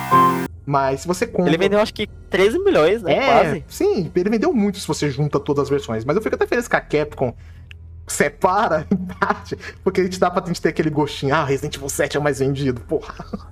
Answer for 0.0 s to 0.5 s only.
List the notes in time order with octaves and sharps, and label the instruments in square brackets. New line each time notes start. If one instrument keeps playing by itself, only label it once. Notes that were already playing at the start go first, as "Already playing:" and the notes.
Already playing: [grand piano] C2
[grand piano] C3 F3 [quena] C6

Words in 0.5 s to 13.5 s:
Mas se você compra. Ele vendeu acho que 13 milhões, né? É, Quase. sim, ele vendeu muito se você junta todas as versões. Mas eu fico até feliz que a Capcom separa em parte, porque a gente dá pra gente ter aquele gostinho. Ah, Resident Evil 7 é o mais vendido, porra.